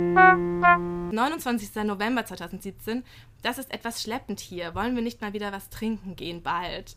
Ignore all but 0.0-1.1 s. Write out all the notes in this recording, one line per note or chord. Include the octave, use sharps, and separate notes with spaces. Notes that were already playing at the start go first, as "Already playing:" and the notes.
Already playing: F3
F#4
F4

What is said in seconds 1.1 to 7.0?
29. November 2017. Das ist etwas schleppend hier. Wollen wir nicht mal wieder was trinken gehen bald?